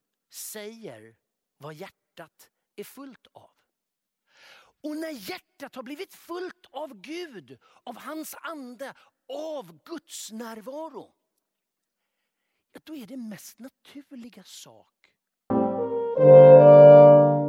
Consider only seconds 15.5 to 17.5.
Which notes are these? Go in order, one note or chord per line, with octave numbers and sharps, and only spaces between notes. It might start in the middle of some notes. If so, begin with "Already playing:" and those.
Already playing: A2 G3 C4
A#4
D3 G3 A#3 C5
D5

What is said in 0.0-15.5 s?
säger vad hjärtat är fullt av. Och när hjärtat har blivit fullt av Gud, av hans ande, av Guds närvaro. Då är det mest naturliga sak